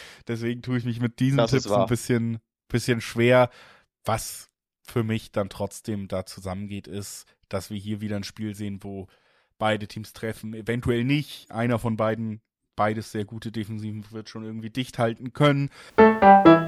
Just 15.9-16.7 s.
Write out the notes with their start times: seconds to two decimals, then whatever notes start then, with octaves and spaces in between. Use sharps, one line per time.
15.98 A3 A4
16.22 G3 G4
16.45 E3 E4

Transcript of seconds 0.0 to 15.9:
Deswegen tue ich mich mit diesen das Tipps ein bisschen, bisschen schwer, was für mich dann trotzdem da zusammengeht, ist, dass wir hier wieder ein Spiel sehen, wo beide Teams treffen, eventuell nicht. Einer von beiden, beides sehr gute Defensiven wird schon irgendwie dicht halten können.